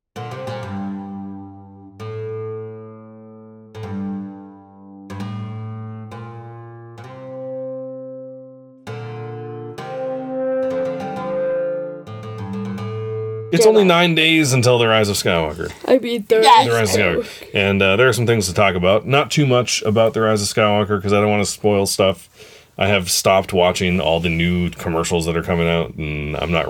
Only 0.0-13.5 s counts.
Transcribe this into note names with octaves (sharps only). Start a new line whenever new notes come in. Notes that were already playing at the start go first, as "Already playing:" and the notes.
A#2 D3
C3
A#2
G2
A2
A2
G2
G2
A2
A#2
A#2
C3
A#2 D3
C3 D#3
D#3
D3 F3
D3 F3
D#3 G3
D3 F3
A2
A2
G2
A2
A#2
A2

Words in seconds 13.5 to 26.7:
it's Jedi. only nine days until the Rise of Skywalker. I mean, the Yes. The Rise of Skywalker. And uh, there are some things to talk about. Not too much about The Rise of Skywalker because I don't want to spoil stuff. I have stopped watching all the new commercials that are coming out, and I'm not